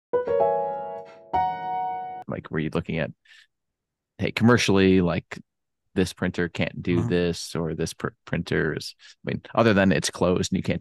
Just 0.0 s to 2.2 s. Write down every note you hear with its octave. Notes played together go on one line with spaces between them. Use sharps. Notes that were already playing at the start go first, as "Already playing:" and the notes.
B4
A#4 C#5
E5 G#5
F#5 A#5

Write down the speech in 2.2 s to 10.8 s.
Like, were you looking at, hey, commercially, like this printer can't do mm-hmm. this or this pr- printer is i mean other than it's closed and you can't